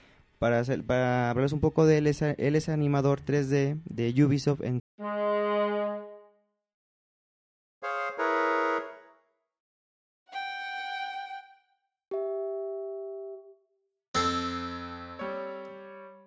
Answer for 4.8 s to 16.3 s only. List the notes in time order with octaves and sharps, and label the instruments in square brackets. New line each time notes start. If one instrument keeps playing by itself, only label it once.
[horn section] G#3
[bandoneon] G#4 C5 C#5 F5
E4 G#4 A#4 B4 C#5
[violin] F#5 G5
[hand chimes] G4 E5
[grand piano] F2 C7 [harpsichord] C4 A4
[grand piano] G3 C#5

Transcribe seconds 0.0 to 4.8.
Para, hacer- hablarles un poco de él, es, él es animador 3D de Ubisoft en